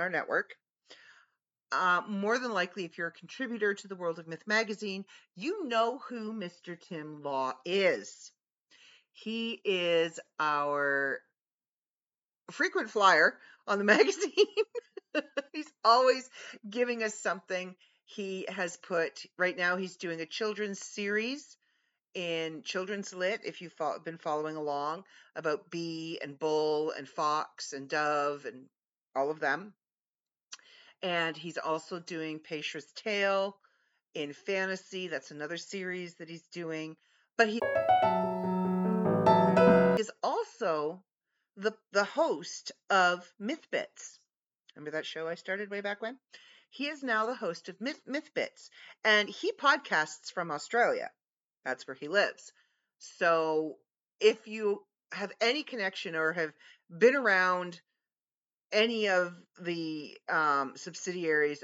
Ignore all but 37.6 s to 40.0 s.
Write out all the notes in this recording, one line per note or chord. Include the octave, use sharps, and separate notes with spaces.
C#5
E5
F#5
F#3 E5 A5
F#3
F#3
F#3
A3
A1
F#3 E5 A5
F#3
B4 E5
C#2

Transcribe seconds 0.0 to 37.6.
our network, uh, more than likely, if you're a contributor to the World of Myth magazine, you know who Mr. Tim Law is. He is our frequent flyer on the magazine. he's always giving us something. He has put, right now, he's doing a children's series in Children's Lit, if you've been following along, about bee and bull and fox and dove and all of them. And he's also doing Paysra's Tale in fantasy. That's another series that he's doing. But he